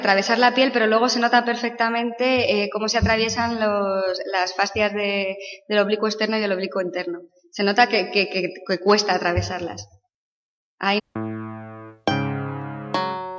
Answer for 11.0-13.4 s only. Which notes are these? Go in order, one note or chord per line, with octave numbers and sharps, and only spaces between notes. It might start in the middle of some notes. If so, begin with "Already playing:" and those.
A2
G#2 C#3 G5
F#3